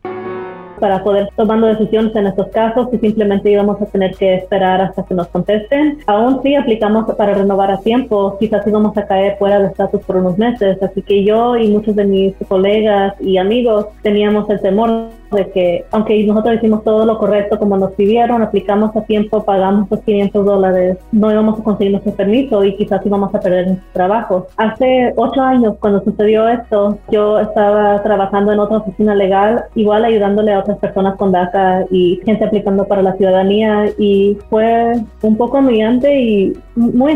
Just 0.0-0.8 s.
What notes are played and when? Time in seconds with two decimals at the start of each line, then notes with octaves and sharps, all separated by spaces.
0.05 A2 F#4
0.25 F#3 B3
0.45 F3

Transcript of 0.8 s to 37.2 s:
para poder tomando decisiones en estos casos y simplemente íbamos a tener que esperar hasta que nos contesten. Aún si aplicamos para renovar a tiempo, quizás íbamos a caer fuera de estatus por unos meses. Así que yo y muchos de mis colegas y amigos teníamos el temor de que, aunque nosotros hicimos todo lo correcto como nos pidieron, aplicamos a tiempo, pagamos los 500 dólares, no íbamos a conseguir nuestro permiso y quizás íbamos a perder nuestro trabajo. Hace ocho años, cuando sucedió esto, yo estaba trabajando en otra oficina legal, igual ayudando a otras personas con DACA y gente aplicando para la ciudadanía y fue un poco humillante y muy